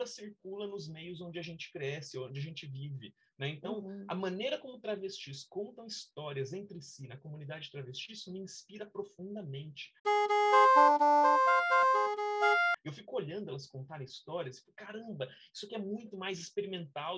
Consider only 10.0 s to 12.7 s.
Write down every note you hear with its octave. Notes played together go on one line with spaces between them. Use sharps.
G#4
G#4
C5
D4
D4
C5
F5
C5
G#4
G#4
F5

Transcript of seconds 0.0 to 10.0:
circula nos meios onde a gente cresce, onde a gente vive. Né? Então, uhum. a maneira como travestis contam histórias entre si na comunidade travesti, isso me inspira profundamente.